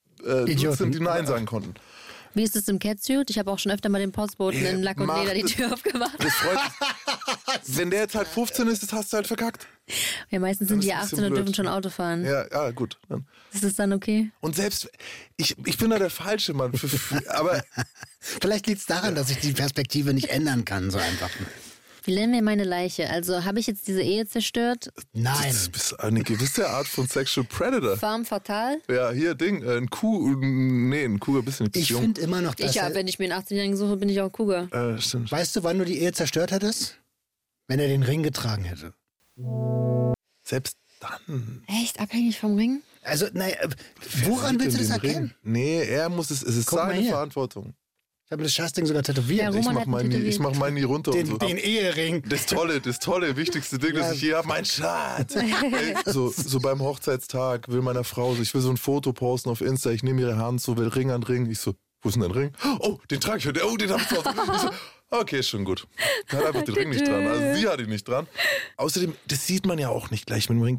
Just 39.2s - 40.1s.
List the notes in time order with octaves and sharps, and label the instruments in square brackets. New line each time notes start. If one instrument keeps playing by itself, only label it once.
[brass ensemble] B2 A3